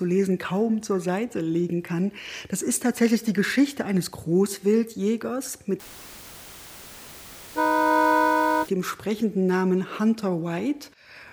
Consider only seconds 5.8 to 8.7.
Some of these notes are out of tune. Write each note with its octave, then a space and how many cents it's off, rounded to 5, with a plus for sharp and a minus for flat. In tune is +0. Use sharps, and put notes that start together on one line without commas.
D#4 +0 B4 +0